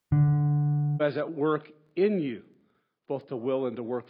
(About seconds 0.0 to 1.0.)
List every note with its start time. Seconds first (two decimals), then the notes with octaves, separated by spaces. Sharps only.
0.12 D3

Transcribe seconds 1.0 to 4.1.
is at work in you, both to will and to work